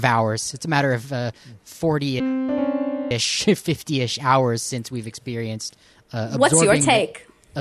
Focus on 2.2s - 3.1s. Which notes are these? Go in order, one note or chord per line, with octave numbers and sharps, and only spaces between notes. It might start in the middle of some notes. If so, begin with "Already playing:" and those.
Already playing: C4
D4
C#4